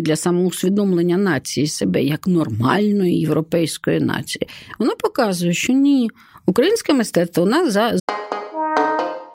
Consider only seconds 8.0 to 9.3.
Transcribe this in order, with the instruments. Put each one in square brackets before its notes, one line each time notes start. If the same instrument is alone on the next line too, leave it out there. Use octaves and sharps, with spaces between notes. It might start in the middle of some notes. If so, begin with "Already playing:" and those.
[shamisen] G#3
G#3
[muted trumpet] D#4
[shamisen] D3
F3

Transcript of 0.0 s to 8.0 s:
для самоусвідомлення нації себе як нормальної європейської нації, вона показує, що ні, українське мистецтво нас